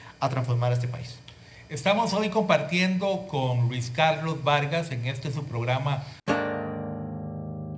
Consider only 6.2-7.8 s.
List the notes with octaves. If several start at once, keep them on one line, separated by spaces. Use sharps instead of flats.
D#2 G#2 D3 A#3 D4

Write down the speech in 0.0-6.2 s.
a transformar este país. Estamos hoy compartiendo con Luis Carlos Vargas en este su programa